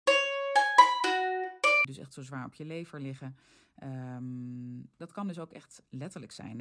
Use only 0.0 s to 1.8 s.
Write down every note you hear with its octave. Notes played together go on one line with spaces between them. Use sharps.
C#5
G#5
B5
F#4
D5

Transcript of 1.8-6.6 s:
dus echt zo zwaar op je lever liggen. Um, dat kan dus ook echt letterlijk zijn.